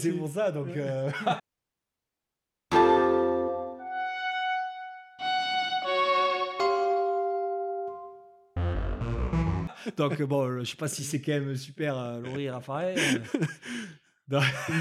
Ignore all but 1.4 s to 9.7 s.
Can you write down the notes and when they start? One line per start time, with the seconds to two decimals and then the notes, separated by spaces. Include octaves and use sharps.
2.71 F2 F3 G4 A5
3.81 F#5
5.21 F#5
5.85 F#4 C#5
6.60 G4 F5 C6
8.56 F2
8.75 G1
9.01 A#2
9.18 B1
9.33 E3
9.46 F#2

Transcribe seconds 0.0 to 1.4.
c'est pour ça, donc, euh,